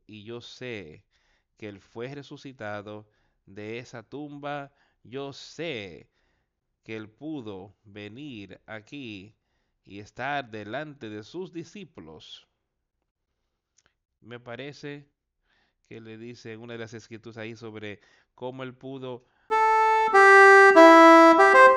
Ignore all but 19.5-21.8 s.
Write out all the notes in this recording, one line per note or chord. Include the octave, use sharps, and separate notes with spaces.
A4
G4
E4
G4
C5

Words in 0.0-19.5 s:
Y yo sé que Él fue resucitado de esa tumba. Yo sé que Él pudo venir aquí y estar delante de sus discípulos. Me parece que le dice en una de las escrituras ahí sobre cómo Él pudo